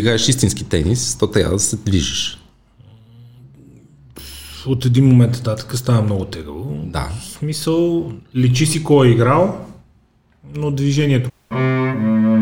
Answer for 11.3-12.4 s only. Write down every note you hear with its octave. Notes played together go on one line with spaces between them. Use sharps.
C3
A2